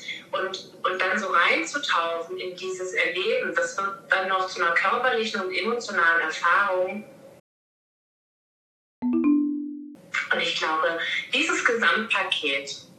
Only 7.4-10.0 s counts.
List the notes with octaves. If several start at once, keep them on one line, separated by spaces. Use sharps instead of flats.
B3
E4
D4